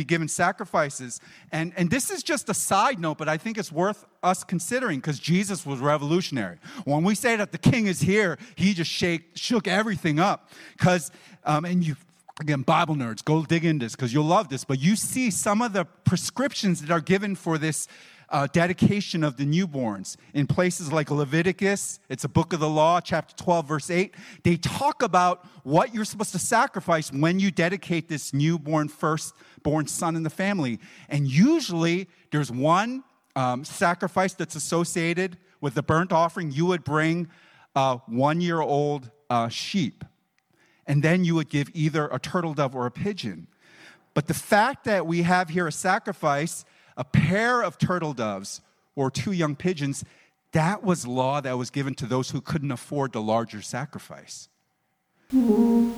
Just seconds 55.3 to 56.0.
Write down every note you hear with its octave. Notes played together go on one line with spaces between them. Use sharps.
C4
A#3
G#3
A#3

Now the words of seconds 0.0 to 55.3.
be given sacrifices. And, and this is just a side note, but I think it's worth us considering because Jesus was revolutionary. When we say that the king is here, he just shake, shook everything up. Because, um, and you again, Bible nerds, go dig in this because you'll love this. But you see some of the prescriptions that are given for this uh, dedication of the newborns in places like Leviticus, it's a book of the law, chapter 12, verse 8. They talk about what you're supposed to sacrifice when you dedicate this newborn, firstborn son in the family. And usually there's one um, sacrifice that's associated with the burnt offering. You would bring a one year old uh, sheep, and then you would give either a turtle dove or a pigeon. But the fact that we have here a sacrifice a pair of turtle doves or two young pigeons, that was law that was given to those who couldn't afford the larger sacrifice.